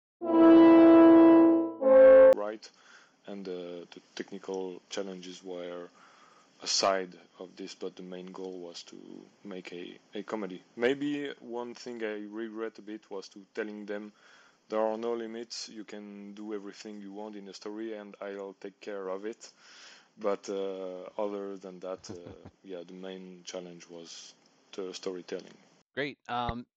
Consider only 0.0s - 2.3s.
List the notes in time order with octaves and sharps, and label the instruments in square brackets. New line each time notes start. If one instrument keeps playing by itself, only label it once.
[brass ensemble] A#2 A3 A#3 C4 E4
A3 C#4 C5